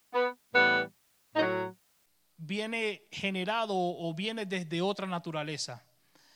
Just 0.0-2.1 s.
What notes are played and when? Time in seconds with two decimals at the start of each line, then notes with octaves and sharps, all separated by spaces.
0.14 B3
0.54 A2 E3 G3 B3
1.36 A2 D#4
1.40 F#3